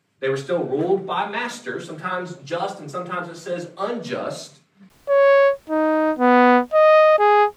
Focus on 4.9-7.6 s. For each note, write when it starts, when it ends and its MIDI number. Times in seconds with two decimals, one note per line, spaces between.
5.09 5.52 73
5.70 6.12 63
6.19 6.60 59
6.74 7.18 75
7.19 7.45 68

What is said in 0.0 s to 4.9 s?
they were still ruled by masters, sometimes just and sometimes it says unjust.